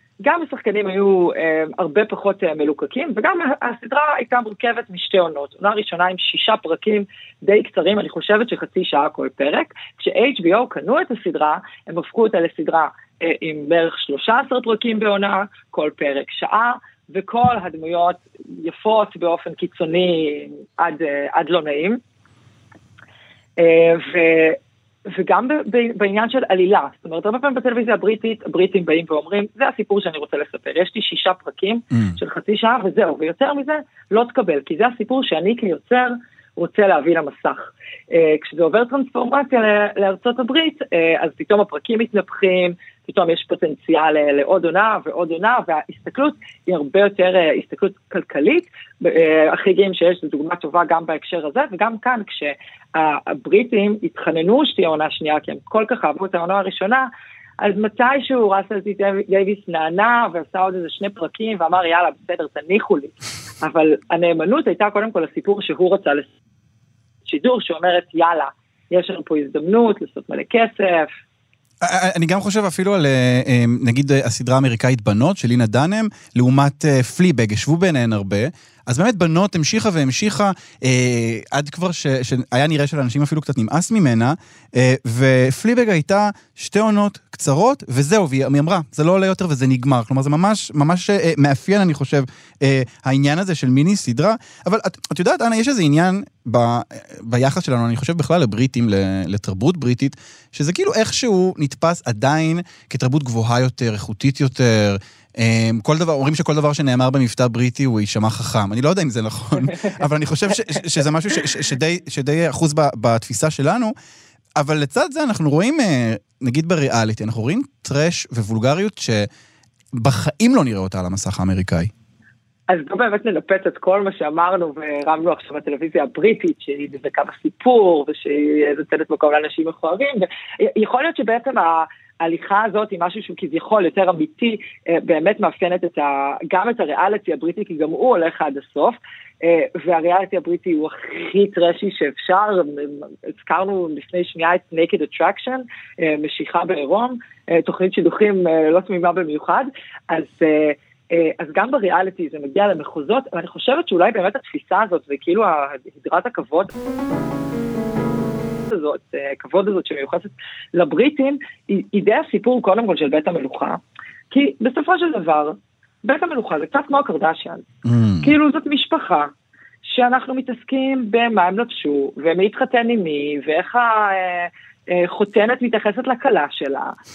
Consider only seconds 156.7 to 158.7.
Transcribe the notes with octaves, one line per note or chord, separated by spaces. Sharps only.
B3
C4
C#4
D#2 C#3 E3 D4
C#4
A#3
A3
D#2 C#3 E3 A#3
A3
A#3